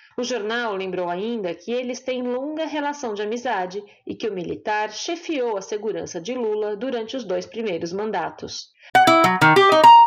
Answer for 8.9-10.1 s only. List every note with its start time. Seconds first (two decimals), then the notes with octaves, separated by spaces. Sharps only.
8.95 F#5
9.07 E4
9.24 F#3
9.41 D#3
9.56 G4
9.72 D#4
9.84 A#5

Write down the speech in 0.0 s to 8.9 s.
O jornal lembrou ainda que eles têm longa relação de amizade e que o militar chefiou a segurança de Lula durante os dois primeiros mandatos.